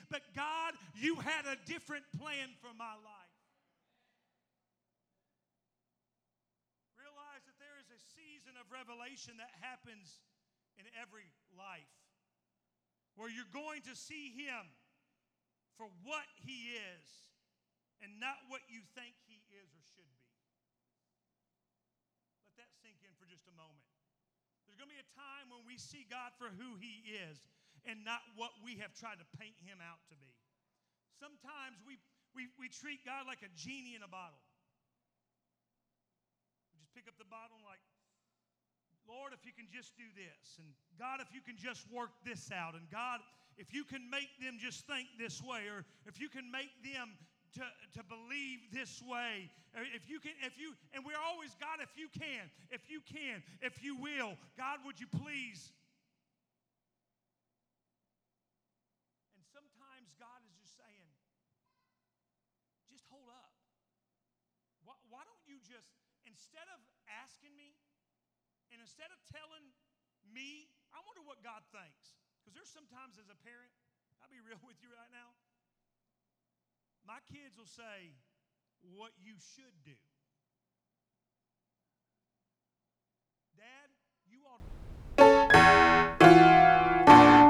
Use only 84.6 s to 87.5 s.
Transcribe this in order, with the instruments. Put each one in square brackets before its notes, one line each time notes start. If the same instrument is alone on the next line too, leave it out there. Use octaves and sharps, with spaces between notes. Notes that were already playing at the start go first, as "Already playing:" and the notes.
[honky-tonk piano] C#4 A4
E2 G#6
[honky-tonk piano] E3 F4 [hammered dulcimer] F#4
[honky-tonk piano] E2 A#2 [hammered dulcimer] D4 C6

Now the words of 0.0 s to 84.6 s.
but God, you had a different plan for my life. Realize that there is a season of revelation that happens in every life where you're going to see Him for what He is and not what you think He is or should be. Let that sink in for just a moment. There's going to be a time when we see God for who He is and not what we have tried to paint Him out to be. Sometimes we, we, we treat God like a genie in a bottle. We just pick up the bottle and, like, Lord, if you can just do this, and God, if you can just work this out, and God, if you can make them just think this way, or if you can make them to, to believe this way. If you can, if you, and we're always, God, if you can, if you can, if you will, God, would you please? And sometimes God is just saying, just hold up. Why, why don't you just, instead of asking me, and instead of telling me, I wonder what God thinks. Because there's sometimes as a parent, I'll be real with you right now. My kids will say what you should do. Dad, you ought